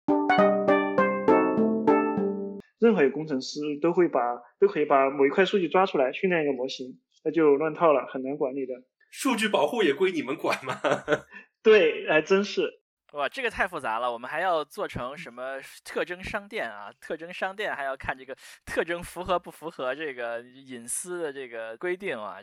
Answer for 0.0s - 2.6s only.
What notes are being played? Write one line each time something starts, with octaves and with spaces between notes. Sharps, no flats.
D4 G4
F#5
G3 D#5
D4 G4 D5
G3 C5
C4 D#4 F#4 A4
A3
D4 G4 A4
G3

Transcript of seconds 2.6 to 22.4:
任何一个工程师都会把都可以把某一块数据抓出来训练一个模型，那就乱套了，很难管理的。数据保护也归你们管吗？对，还真是。哇，这个太复杂了，我们还要做成什么特征商店啊？特征商店还要看这个特征符合不符合这个隐私的这个规定啊？